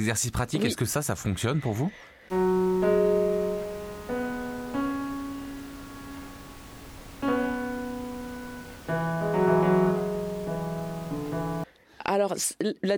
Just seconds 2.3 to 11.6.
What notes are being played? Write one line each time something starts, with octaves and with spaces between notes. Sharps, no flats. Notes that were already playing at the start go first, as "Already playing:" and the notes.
Already playing: F#3
G#3
B3
C#4
C#4
B3
E3
G#3
F#3
E3
F#3
G#3
E3
D3
E3